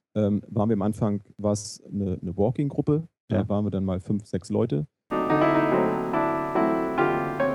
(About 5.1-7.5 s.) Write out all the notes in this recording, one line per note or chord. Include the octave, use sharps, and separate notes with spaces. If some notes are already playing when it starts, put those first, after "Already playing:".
Already playing: D3 F#3 A3 C4 D4 D#4
D3 D#4
E4
D#4
F#3 A3 C4
D3 D4 E4
F#3 A3 C4 E4 F#4
D3 F4 G4
C4 C#5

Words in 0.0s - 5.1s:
ähm, waren wir am Anfang, war es eine, eine Walking-Gruppe, da ja. waren wir dann mal fünf, sechs Leute.